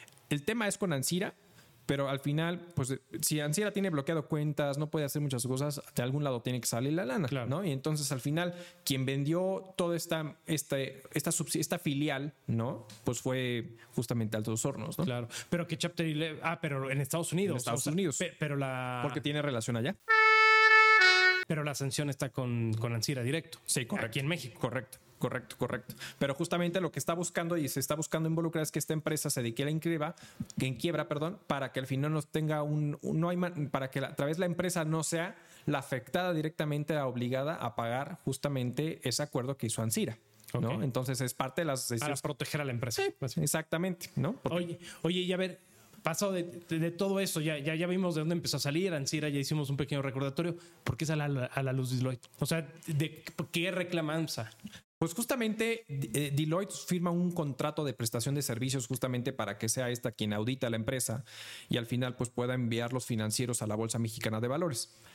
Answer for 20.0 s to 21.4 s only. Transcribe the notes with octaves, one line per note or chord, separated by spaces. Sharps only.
A4
A4
F#4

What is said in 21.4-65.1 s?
Pero la sanción está con, con directo. Sí, correcto. Aquí en México. Correcto. Correcto, correcto. Pero justamente lo que está buscando y se está buscando involucrar es que esta empresa se dedique a la que en quiebra, perdón, para que al final no tenga un, no hay para que a través de la empresa no sea la afectada directamente, la obligada a pagar justamente ese acuerdo que hizo Ansira. ¿no? Entonces es parte de las decisiones. Para proteger a la empresa. Sí, exactamente, ¿no? Oye, oye, y a ver, pasó de, todo eso, ya, ya, ya vimos de dónde empezó a salir, Ansira ya hicimos un pequeño recordatorio, ¿por qué sale a la, a la luz Deloitte? O sea, ¿de qué reclama AMSA? Pues justamente eh, Deloitte firma un contrato de prestación de servicios justamente para que sea esta quien audita la empresa y al final pues pueda enviar los financieros a la Bolsa Mexicana de Valores.